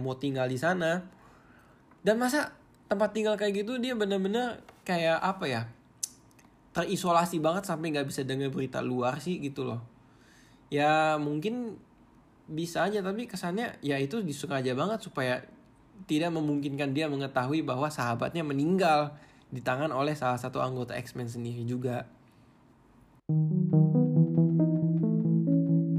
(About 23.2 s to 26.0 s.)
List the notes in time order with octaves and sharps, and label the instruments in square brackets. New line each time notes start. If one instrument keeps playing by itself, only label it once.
[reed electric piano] D#3
F#3
D#3
B3
E3
E3
D#4
E3
A3
E3
C#4
E3